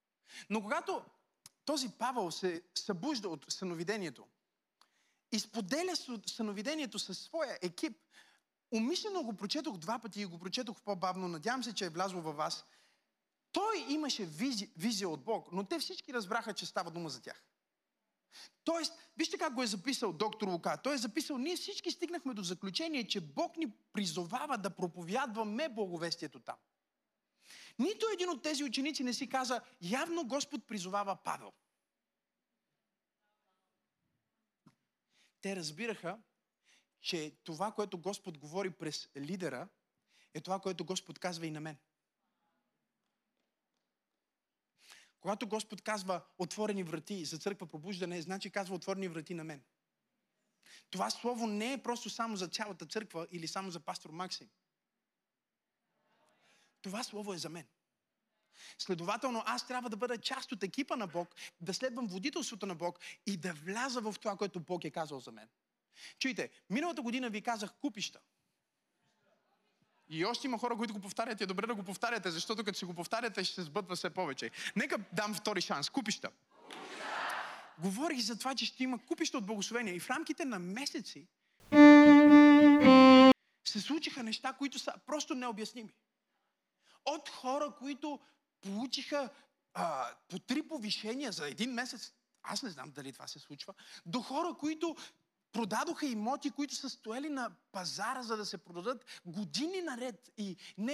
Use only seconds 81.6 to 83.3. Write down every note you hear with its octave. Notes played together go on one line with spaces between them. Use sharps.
D4
D4
C4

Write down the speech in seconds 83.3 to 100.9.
се случиха неща, които са просто необясними. От хора, които получиха а, по три повишения за един месец. аз не знам дали това се случва, до хора, които продадоха имоти, които са стояли на пазара, за да се продадат години наред и не